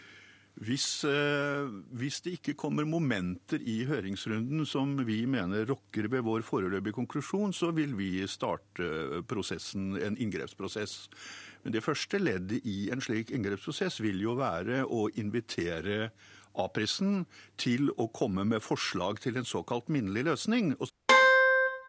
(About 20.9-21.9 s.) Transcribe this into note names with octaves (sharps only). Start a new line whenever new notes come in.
C5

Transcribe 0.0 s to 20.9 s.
Hvis, hvis, det ikke kommer momenter i høringsrunden som vi mener rokker ved vår foreløpige konklusjon, så vil vi starte prosessen, en inngrepsprosess. Men det første leddet i en slik inngrepsprosess vil jo være å invitere A-pressen til å komme med forslag til en såkalt minnelig løsning. Og